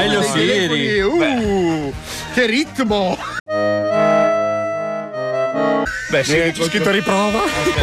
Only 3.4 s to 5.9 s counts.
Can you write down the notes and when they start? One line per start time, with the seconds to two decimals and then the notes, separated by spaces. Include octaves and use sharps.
3.49 G#2 D#5
3.82 D#5
3.90 D#3 G#3 E5
4.31 G#2
4.71 D#3 G#3
5.12 C3 D#5
5.32 E5
5.53 D#3 A3 C#4 D#5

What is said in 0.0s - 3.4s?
Meglio? Siri. Uh, che ritmo!